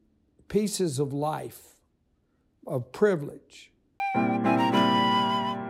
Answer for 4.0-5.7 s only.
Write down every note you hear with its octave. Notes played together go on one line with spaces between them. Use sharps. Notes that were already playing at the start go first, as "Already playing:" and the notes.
Already playing: G5
A#2 G3 C4 E4
A#2 G3 C4 E4 G#5
A#5
A#2 G3 C4 E4 B5